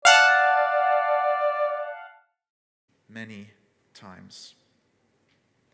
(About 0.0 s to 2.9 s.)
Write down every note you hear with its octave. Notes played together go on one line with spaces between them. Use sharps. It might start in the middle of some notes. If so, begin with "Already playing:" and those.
D5 F5 F#5 A5